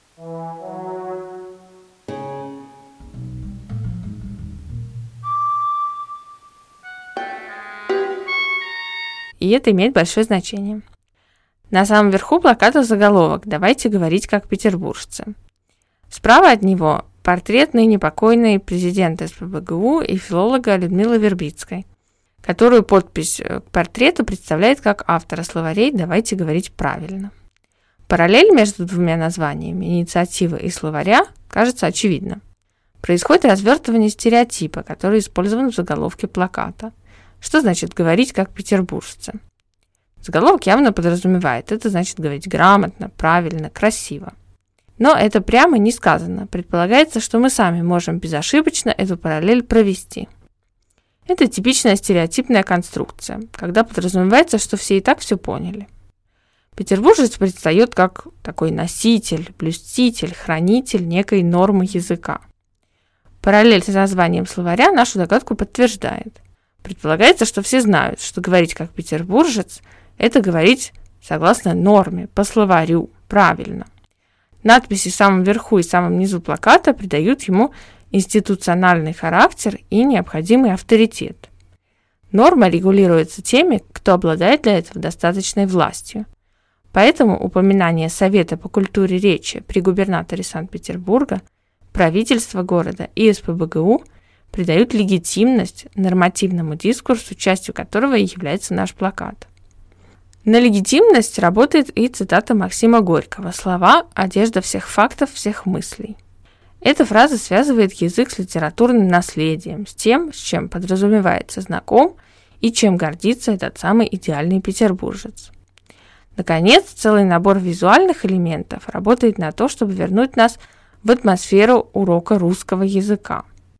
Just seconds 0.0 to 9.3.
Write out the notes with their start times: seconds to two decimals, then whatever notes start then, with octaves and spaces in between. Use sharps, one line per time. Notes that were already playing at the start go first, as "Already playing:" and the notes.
0.17 E3
0.59 F#3
2.08 C#3
3.00 D#2
3.14 B1
3.42 G3
3.69 A2
3.84 F3
4.03 G#2
4.21 G3
4.38 D#2
4.52 C#3
4.69 A#2
5.23 D6
6.83 F#5
7.17 A3 G5
7.48 G#3
7.89 G4 B4
8.27 C#6
8.61 A#5